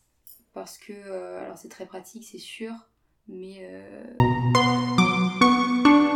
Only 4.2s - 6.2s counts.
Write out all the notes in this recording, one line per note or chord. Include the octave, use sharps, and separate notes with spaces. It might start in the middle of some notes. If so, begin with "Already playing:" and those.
Already playing: B2 A#5
B3 C6
F#3 D6
B3 C#6
D4 C#6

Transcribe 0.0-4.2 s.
Parce que, euh, alors c'est très pratique, c'est sûr, mais euh,